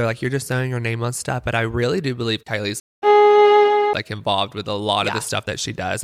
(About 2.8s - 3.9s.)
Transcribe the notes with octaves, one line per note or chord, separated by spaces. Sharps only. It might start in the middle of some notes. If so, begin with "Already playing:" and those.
G#4